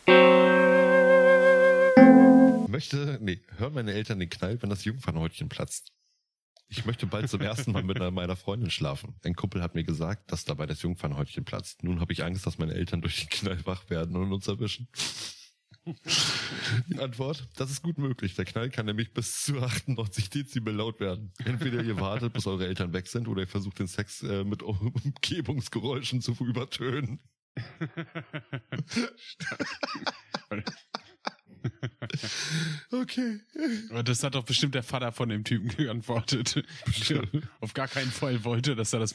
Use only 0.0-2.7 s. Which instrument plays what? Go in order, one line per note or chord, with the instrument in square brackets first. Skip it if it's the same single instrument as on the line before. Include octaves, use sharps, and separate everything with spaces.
[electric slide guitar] F#3 C4 [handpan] F#4 [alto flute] C5
[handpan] F3 A3 B3 [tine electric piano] C4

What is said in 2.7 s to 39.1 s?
möchte, nee, hören meine Eltern den Knall, wenn das Jungfernhäutchen platzt. Ich möchte bald zum ersten Mal mit einer meiner Freundin schlafen. Ein Kumpel hat mir gesagt, dass dabei das Jungfernhäutchen platzt. Nun habe ich Angst, dass meine Eltern durch den Knall wach werden und uns erwischen. Die Antwort, das ist gut möglich. Der Knall kann nämlich bis zu 98 Dezibel laut werden. Entweder ihr wartet, bis eure Eltern weg sind, oder ihr versucht den Sex äh, mit Umgebungsgeräuschen zu übertönen. Okay. Aber das hat doch bestimmt der Vater von dem Typen geantwortet. Der auf gar keinen Fall wollte, dass er das